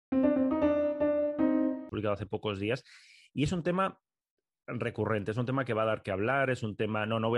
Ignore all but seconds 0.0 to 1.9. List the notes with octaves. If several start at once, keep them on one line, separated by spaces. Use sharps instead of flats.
C4
D4
C4
D#4
D4
D4
C4 D#4